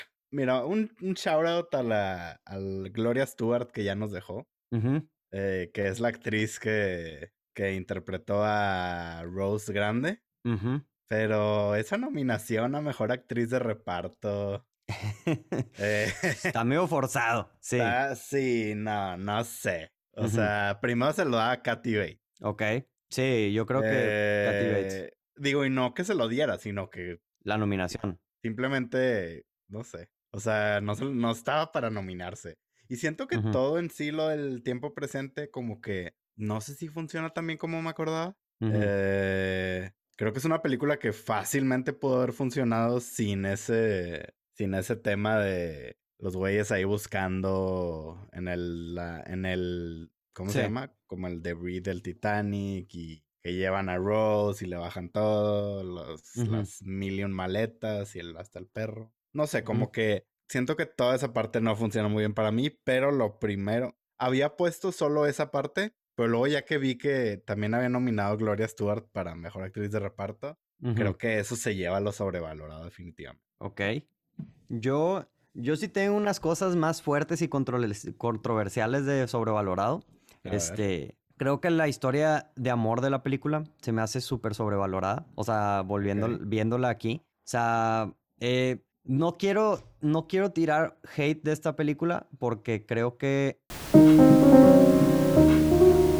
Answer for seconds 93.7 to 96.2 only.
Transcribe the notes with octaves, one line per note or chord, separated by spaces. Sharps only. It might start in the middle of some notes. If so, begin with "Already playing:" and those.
D#3 D#4
C4
D#3
C#4
C4
F#3 C#4
D#3
D#2 D#4
D#2 F4
F#4
F4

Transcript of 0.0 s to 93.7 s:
mira, un, un shout out a la Gloria Stewart que ya nos dejó, eh, que es la actriz que que interpretó a Rose Grande. Pero esa nominación a mejor actriz de reparto. Eh, está medio forzado. Sí. sí, no, no sé. O sea, primero se lo da a Katy Bates. Ok. Sí, yo creo que Katy Bates. Eh, digo, y no que se lo diera, sino que. La nominación. Simplemente, no sé. O sea, no, no estaba para nominarse. Y siento que todo en sí, lo del tiempo presente, como que no sé si funciona tan bien como me acordaba. Eh, creo que es una película que fácilmente pudo haber funcionado sin ese, sin ese tema de los güeyes ahí buscando en el, en el, ¿cómo se llama? Como el debris del Titanic y que llevan a Rose y le bajan todo, los, las million maletas y el, hasta el perro. No sé, como que siento que toda esa parte no funciona muy bien para mí, pero lo primero, había puesto solo esa parte pero luego ya que vi que también había nominado Gloria Stewart para Mejor Actriz de Reparto, creo que eso se lleva a lo sobrevalorado definitivamente. Ok. Yo, yo sí tengo unas cosas más fuertes y controversiales de sobrevalorado. este, creo que la historia de amor de la película se me hace súper sobrevalorada. O sea, volviendo, viéndola aquí. O sea, eh, no quiero, no quiero tirar hate de esta película porque creo que,